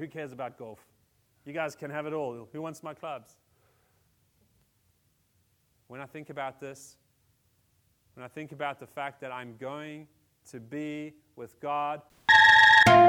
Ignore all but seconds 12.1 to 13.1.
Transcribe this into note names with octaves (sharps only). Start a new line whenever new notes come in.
A5 G#6 A#6
F4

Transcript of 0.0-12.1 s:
Who cares about golf? You guys can have it all. Who wants my clubs? When I think about this, when I think about the fact that I'm going to be with God.